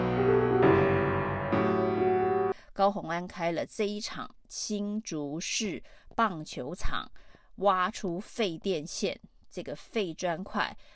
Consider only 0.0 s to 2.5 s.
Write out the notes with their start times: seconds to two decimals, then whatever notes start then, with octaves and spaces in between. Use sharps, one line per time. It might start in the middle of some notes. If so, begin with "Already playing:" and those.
Already playing: B1 B2 F#3 B3 F#4
0.17 G4
0.28 A4
0.39 G4
0.51 F#4
0.62 G1 F#2 C#3 G3 E4
1.52 A2 F#3 C#4 F#4 G4
1.98 F#4
2.20 G4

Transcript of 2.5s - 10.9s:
高虹安开了这一场新竹市棒球场挖出废电线、这个废砖块